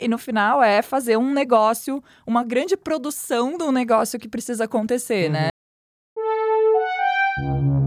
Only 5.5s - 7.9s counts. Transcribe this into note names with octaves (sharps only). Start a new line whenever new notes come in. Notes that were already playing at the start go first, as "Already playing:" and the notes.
A4
F#5
G5
C#2
C#2